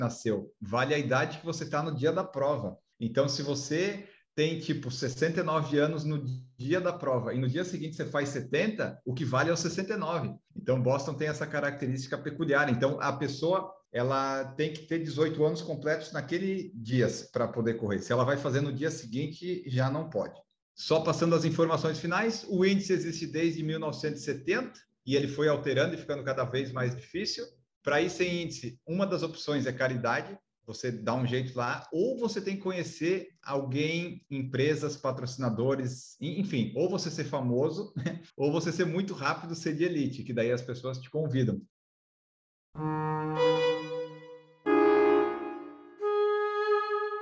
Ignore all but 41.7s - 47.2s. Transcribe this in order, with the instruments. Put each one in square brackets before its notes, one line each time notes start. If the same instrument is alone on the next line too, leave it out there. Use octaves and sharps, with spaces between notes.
[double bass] D#3
[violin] B4
[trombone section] A1 D#2 G#4 [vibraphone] D4 E4 F4
[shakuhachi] G#4